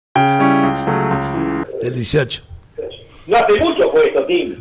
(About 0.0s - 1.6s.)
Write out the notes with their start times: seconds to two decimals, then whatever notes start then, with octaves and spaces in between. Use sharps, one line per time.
0.15 C#3 G5
0.39 G3 C#4 E4
0.63 C#2
0.87 C#3 F#3 A3
1.11 C#2
1.34 C#3 E3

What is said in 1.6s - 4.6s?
del 18. No hace mucho fue esto, Tim.